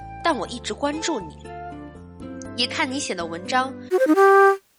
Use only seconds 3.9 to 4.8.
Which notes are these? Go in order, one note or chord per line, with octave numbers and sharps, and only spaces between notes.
F#4
C5
D#4
G4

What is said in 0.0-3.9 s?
但我一直关注你，也看你写的文章